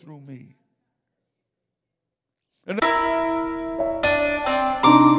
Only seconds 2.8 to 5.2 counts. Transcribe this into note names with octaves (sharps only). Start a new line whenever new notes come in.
E4 A#4
C#5 E5
D4 D#7
C4 D4
C3 D4 D#4 A#5 C6 D6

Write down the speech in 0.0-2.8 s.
through me. In